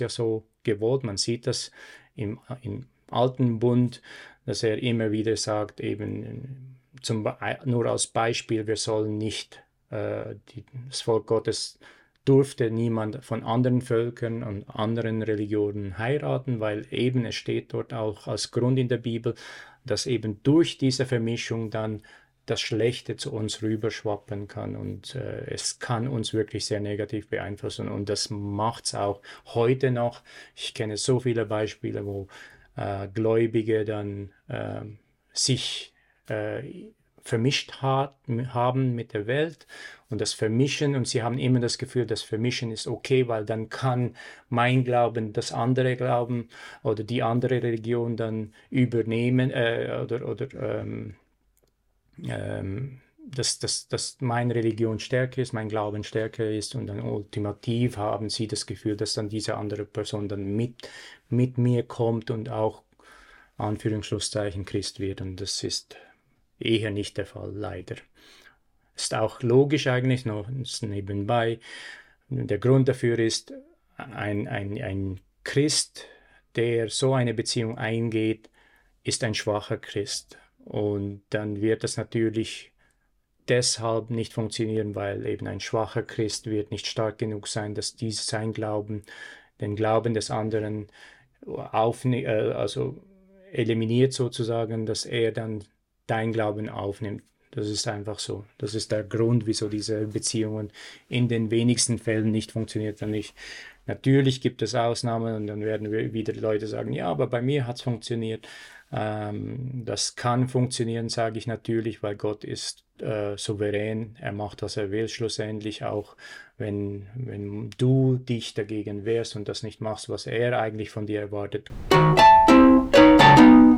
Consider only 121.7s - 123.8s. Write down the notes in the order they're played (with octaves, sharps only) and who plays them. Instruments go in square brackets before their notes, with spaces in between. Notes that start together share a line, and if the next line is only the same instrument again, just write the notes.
[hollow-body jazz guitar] D#3 F#4
E5 A5
C4 E4
D#4 B4 C#5
C#2 F#3 D4 A4 A5
B3 D#4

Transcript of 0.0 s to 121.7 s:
ja so gewollt. Man sieht das im, im alten Bund, dass er immer wieder sagt, eben zum, nur als Beispiel, wir sollen nicht äh, die, das Volk Gottes durfte niemand von anderen Völkern und anderen Religionen heiraten, weil eben es steht dort auch als Grund in der Bibel, dass eben durch diese Vermischung dann das Schlechte zu uns rüberschwappen kann und äh, es kann uns wirklich sehr negativ beeinflussen und das macht's auch heute noch. Ich kenne so viele Beispiele, wo äh, Gläubige dann äh, sich äh, vermischt hat, haben mit der Welt und das Vermischen und sie haben immer das Gefühl, das Vermischen ist okay, weil dann kann mein Glauben das andere Glauben oder die andere Religion dann übernehmen äh, oder, oder ähm, ähm, dass, dass, dass meine Religion stärker ist, mein Glauben stärker ist und dann ultimativ haben sie das Gefühl, dass dann diese andere Person dann mit, mit mir kommt und auch Anführungsschlusszeichen Christ wird und das ist eher nicht der Fall, leider. Ist auch logisch eigentlich, noch nebenbei. Der Grund dafür ist, ein, ein, ein Christ, der so eine Beziehung eingeht, ist ein schwacher Christ. Und dann wird das natürlich deshalb nicht funktionieren, weil eben ein schwacher Christ wird nicht stark genug sein, dass dies sein Glauben, den Glauben des anderen aufne äh, also eliminiert sozusagen, dass er dann dein Glauben aufnimmt. Das ist einfach so. Das ist der Grund, wieso diese Beziehungen in den wenigsten Fällen nicht funktioniert. Und ich, natürlich gibt es Ausnahmen und dann werden wieder Leute sagen, ja, aber bei mir hat es funktioniert. Ähm, das kann funktionieren, sage ich natürlich, weil Gott ist äh, souverän. Er macht, was er will, schlussendlich auch, wenn, wenn du dich dagegen wehrst und das nicht machst, was er eigentlich von dir erwartet,